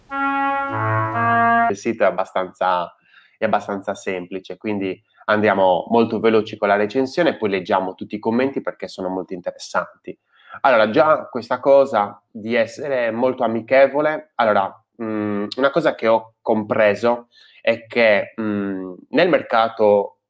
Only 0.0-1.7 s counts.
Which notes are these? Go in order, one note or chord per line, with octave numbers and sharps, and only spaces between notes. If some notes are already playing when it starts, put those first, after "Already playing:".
C#4
A2
A#3